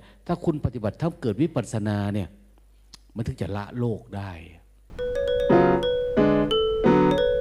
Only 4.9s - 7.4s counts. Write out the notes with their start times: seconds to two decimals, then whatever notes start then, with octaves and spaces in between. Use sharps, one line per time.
4.99 B4
5.15 C#5
5.28 B4
5.40 C#5
5.49 C#3 F#3 B3 F4
5.83 B4
6.17 D3 G#3 D4
6.51 A4
6.84 D3 F#3 B3
7.11 C#5
7.18 B4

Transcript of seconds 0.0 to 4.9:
ถ้าคุณปฏิบัติถ้าเกิดวิปัสสนาเนี่ยมันถึงจะละโลกได้